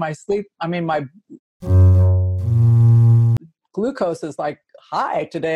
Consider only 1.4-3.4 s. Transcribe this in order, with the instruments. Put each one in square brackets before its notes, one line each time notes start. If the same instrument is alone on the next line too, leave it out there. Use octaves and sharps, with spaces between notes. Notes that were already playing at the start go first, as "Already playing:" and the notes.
[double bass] F#2
A#2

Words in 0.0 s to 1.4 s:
My sleep, I mean, my